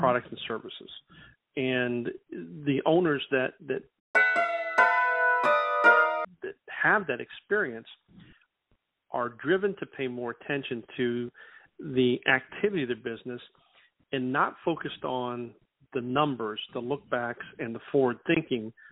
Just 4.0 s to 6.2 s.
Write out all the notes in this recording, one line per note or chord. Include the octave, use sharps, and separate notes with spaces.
A4 E5 F#5
E5
A4 B4 E5 F5
D5 A5 D#6
A#4 D#5 F5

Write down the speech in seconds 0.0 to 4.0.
products and services, and the owners that, that